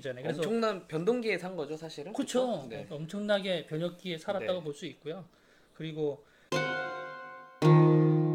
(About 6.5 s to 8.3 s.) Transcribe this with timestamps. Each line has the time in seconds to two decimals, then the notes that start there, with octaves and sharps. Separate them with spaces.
6.52 C5 F5 F#5
7.62 D#3 F3